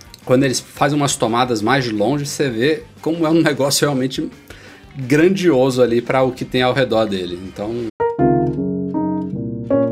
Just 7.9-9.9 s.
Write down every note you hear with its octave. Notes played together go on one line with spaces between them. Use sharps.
A#4
C#2 C3 D#3 F4
F#2 C#3
F#2 C#3 D#4
C2 A#2
A#2 C#4